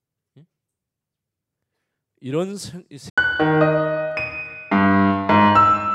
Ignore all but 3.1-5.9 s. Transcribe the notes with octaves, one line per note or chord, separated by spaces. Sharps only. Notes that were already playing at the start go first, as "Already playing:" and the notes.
F#6
D#3
D#5
D#7
G2
G#2
E6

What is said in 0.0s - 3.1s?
예? 이런 생,